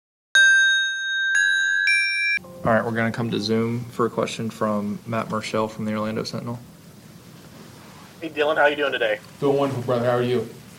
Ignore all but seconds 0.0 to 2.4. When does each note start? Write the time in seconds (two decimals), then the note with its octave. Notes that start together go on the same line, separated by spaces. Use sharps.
0.35 G6
1.35 G#6
1.87 D7